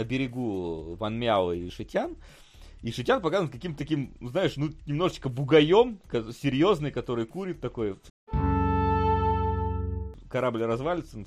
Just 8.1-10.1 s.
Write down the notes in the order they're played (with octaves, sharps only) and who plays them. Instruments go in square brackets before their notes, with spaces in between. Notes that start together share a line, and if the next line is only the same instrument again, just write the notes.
[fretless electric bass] C#2 F#2 C#3 [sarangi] A4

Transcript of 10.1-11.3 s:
корабль развалится, он